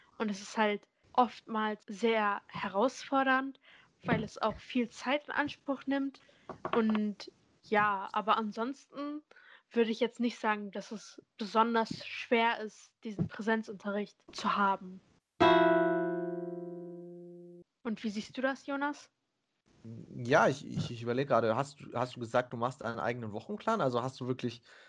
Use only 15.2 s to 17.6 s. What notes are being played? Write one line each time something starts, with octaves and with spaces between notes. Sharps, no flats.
F3 E4 F#4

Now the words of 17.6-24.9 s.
Und wie siehst du das, Jonas? Ja, ich, ich, ich überlege gerade, hast, hast du gesagt, du machst einen eigenen Wochenplan? Also hast du wirklich